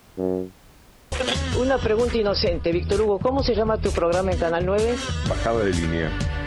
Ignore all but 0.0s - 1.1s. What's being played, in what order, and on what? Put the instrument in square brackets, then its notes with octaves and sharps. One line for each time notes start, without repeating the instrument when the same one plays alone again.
[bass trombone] F#2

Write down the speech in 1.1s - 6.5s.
Una pregunta inocente, Víctor Hugo, ¿cómo se llama tu programa en Canal 9? Bajada de línea.